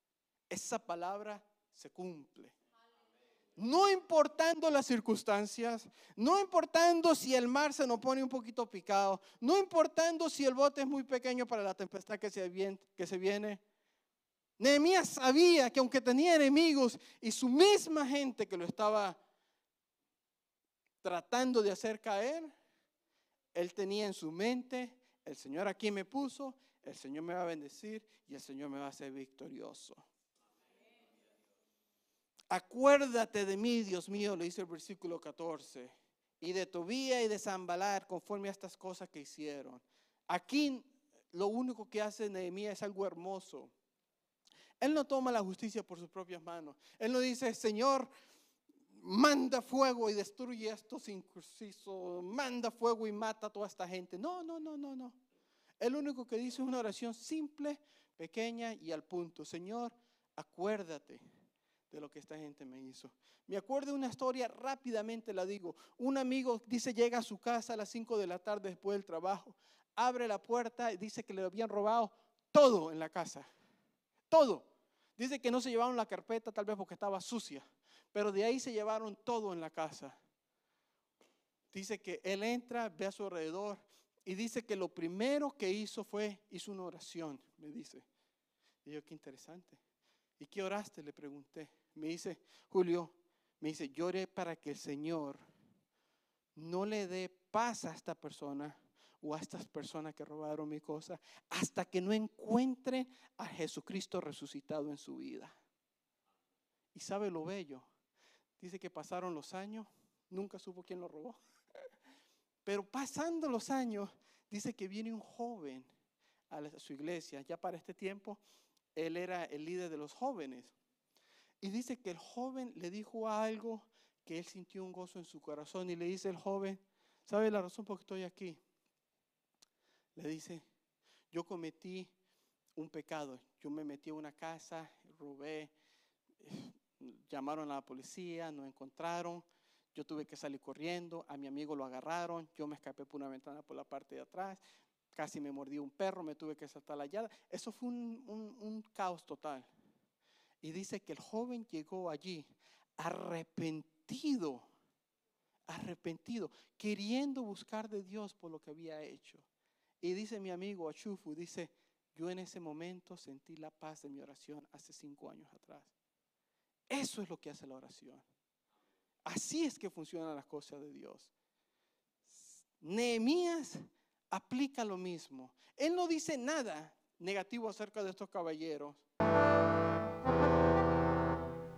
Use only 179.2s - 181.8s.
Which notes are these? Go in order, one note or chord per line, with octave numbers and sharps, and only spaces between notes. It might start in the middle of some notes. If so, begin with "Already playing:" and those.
Already playing: G2 E3 A3
D4
E2 C3 E3 C4
D4
G4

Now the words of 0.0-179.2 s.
esa palabra se cumple. No importando las circunstancias, no importando si el mar se nos pone un poquito picado, no importando si el bote es muy pequeño para la tempestad que se viene, Nehemías sabía que aunque tenía enemigos y su misma gente que lo estaba tratando de hacer caer, él tenía en su mente, el Señor aquí me puso, el Señor me va a bendecir y el Señor me va a hacer victorioso. Acuérdate de mí, Dios mío, le dice el versículo 14, y de Tobía y de Zambalar conforme a estas cosas que hicieron. Aquí lo único que hace Nehemías es algo hermoso. Él no toma la justicia por sus propias manos. Él no dice, Señor, manda fuego y destruye estos incursisos, manda fuego y mata a toda esta gente. No, no, no, no, no. El único que dice es una oración simple, pequeña y al punto. Señor, acuérdate de lo que esta gente me hizo. Me acuerdo de una historia, rápidamente la digo. Un amigo dice llega a su casa a las 5 de la tarde después del trabajo, abre la puerta y dice que le habían robado todo en la casa. Todo. Dice que no se llevaron la carpeta tal vez porque estaba sucia, pero de ahí se llevaron todo en la casa. Dice que él entra, ve a su alrededor y dice que lo primero que hizo fue, hizo una oración, me dice. Y yo, qué interesante. ¿Y qué oraste? Le pregunté. Me dice, Julio, me dice, lloré para que el Señor no le dé paz a esta persona o a estas personas que robaron mi cosa hasta que no encuentren a Jesucristo resucitado en su vida. Y sabe lo bello. Dice que pasaron los años, nunca supo quién lo robó. Pero pasando los años, dice que viene un joven a su iglesia. Ya para este tiempo, él era el líder de los jóvenes. Y dice que el joven le dijo algo que él sintió un gozo en su corazón. Y le dice el joven, ¿sabe la razón por qué estoy aquí? le dice, yo cometí un pecado, yo me metí a una casa, robé, llamaron a la policía, no encontraron, yo tuve que salir corriendo, a mi amigo lo agarraron, yo me escapé por una ventana por la parte de atrás, casi me mordió un perro, me tuve que saltar la llave. Eso fue un caos total. Y dice que el joven llegó allí arrepentido, arrepentido, queriendo buscar de Dios por lo que había hecho. Y dice mi amigo Achufu, dice, yo en ese momento sentí la paz de mi oración hace cinco años atrás. Eso es lo que hace la oración. Así es que funcionan las cosas de Dios. Nehemías aplica lo mismo. Él no dice nada negativo acerca de estos caballeros.